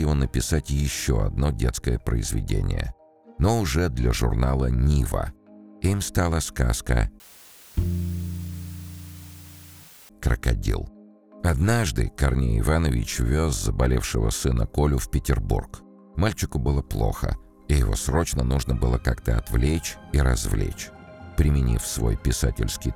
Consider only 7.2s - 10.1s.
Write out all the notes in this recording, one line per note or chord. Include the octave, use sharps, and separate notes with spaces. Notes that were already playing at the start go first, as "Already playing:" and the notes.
F2 D3